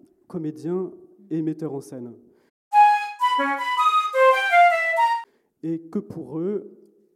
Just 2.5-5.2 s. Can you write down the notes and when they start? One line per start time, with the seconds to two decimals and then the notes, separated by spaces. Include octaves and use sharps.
2.72 G#5
3.20 B5
3.38 C#4
3.58 B5
3.78 D#6
4.14 C5
4.34 G5
4.52 F5
4.70 E5
4.97 A#5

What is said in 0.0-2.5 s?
comédiens et metteurs en scène.